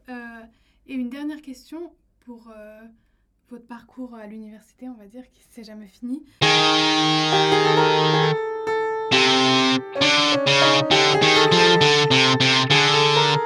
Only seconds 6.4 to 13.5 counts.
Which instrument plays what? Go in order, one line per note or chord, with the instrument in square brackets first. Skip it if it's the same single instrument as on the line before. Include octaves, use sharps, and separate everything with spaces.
[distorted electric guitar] D#3 [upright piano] G#4
[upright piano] G4
G#4
A4
A#4
G#4
A4
A4
[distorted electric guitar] C3 [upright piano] G4
[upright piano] C#4
[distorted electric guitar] D3 [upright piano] D4
[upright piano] C#4
[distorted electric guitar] C#3
[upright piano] D#4
[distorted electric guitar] D3 [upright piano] G4
[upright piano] G#4
[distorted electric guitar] D#3
[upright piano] A4
[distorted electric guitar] F3
[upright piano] A4
[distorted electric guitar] D3 [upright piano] A4
[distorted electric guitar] C3
C3
[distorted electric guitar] D3 [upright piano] G#4
[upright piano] A4
A#4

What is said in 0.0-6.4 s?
Euh, et une dernière question pour euh, votre parcours à l'université, on va dire, qui ne s'est jamais fini.